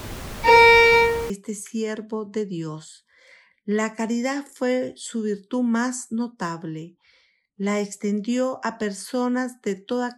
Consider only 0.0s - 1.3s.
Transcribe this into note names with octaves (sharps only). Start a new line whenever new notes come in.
A#4